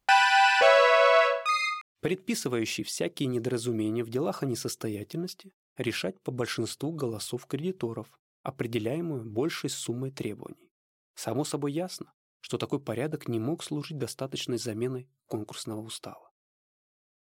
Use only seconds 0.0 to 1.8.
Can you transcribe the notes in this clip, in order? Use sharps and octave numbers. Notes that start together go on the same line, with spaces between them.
G5 B5 F#6 A6 D#7 E7
B4 C#5 E5
D#6 C7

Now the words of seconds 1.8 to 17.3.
предписывающий всякие недоразумения в делах о несостоятельности решать по большинству голосов кредиторов, определяемую большей суммой требований. Само собой ясно, что такой порядок не мог служить достаточной заменой конкурсного устава.